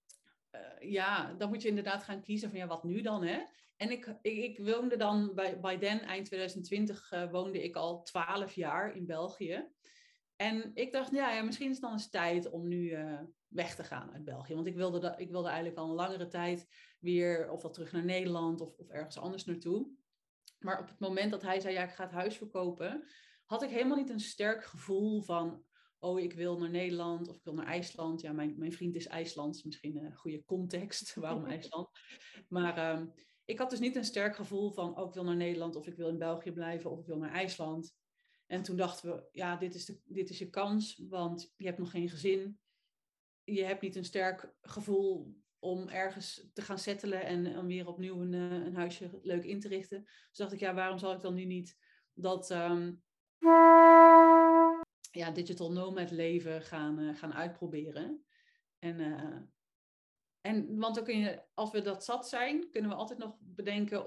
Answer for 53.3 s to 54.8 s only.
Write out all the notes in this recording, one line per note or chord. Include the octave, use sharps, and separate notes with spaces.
E4